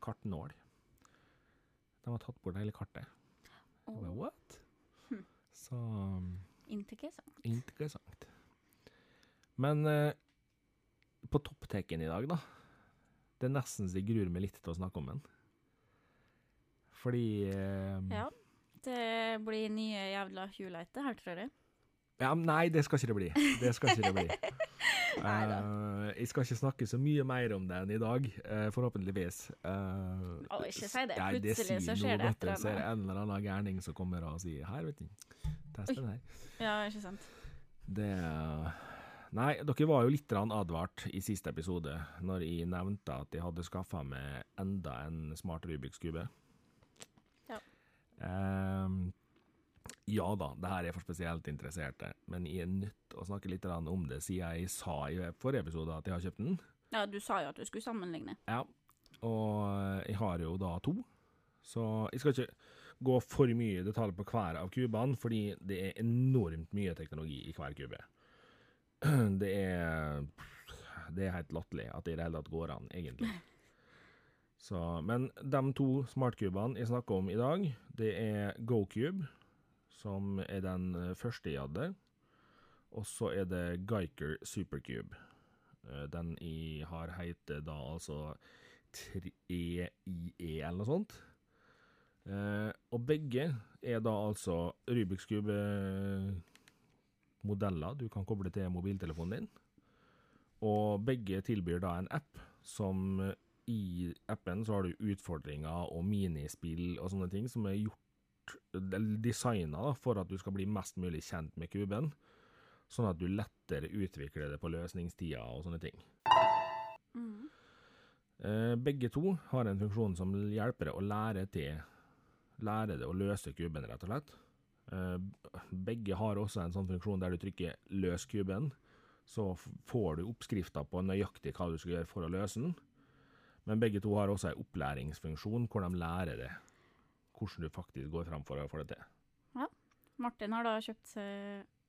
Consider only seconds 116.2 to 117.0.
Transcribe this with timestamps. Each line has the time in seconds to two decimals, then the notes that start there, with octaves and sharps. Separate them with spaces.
116.26 A5
116.31 A#5
116.36 E5
116.41 A5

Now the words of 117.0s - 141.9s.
Mm. Begge to har en funksjon som hjelper deg å lære til lære det å løse kuben, rett og slett. Eh, Begge har også en sånn funksjon der du trykker 'løs kuben', så får du oppskrifta på nøyaktig hva du skal gjøre for å løse den. Men begge to har også en opplæringsfunksjon hvor de lærer det. hvordan du faktisk går fram for å få det til. Ja. Martin har da kjøpt seg